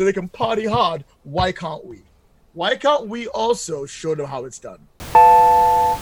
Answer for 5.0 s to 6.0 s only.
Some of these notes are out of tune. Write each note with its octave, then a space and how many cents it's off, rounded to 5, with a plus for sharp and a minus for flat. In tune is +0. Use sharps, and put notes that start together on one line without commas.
B4 +0 F5 +0 A5 +0